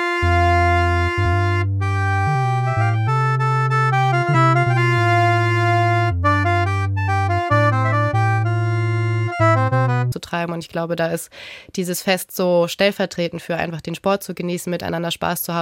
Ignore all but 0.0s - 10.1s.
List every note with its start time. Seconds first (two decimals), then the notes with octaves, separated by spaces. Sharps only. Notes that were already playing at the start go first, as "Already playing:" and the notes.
Already playing: F4 F5
0.22 F2
1.17 G2
1.25 F2
1.33 G2
1.81 G4 G5
2.27 D3
2.35 C3
2.44 B2
2.66 E5
2.76 A2 F5
2.93 G5
3.07 C3 A4 A5
3.39 A4 A5
3.70 A4 A5
3.92 G4 G5
4.12 F4 F5
4.26 D3 F5
4.33 C3 E4 E5
4.55 F4 F5
4.66 B2 G5
4.76 F4 F5
4.97 A2
6.11 F2
6.24 G2 D4 D5
6.45 F4 F5
6.66 G4 G5
6.97 A5
7.08 G4 G5
7.29 F4 F5
7.50 A2 D4 D5
7.72 C4 C5
7.85 E5
7.92 D4 D5
8.13 A2 G4 G5
8.45 F4 F5
9.31 F5
9.39 A2 E4 E5
9.55 C4 C5
9.71 B2 C4 C5
9.87 B3 B4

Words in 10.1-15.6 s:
zu treiben. Und ich glaube, da ist dieses Fest so stellvertretend für einfach den Sport zu genießen, miteinander Spaß zu haben